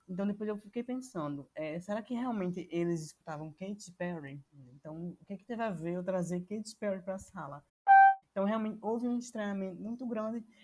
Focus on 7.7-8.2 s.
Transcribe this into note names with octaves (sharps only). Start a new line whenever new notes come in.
G5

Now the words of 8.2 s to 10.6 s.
Então realmente houve um estranhamento muito grande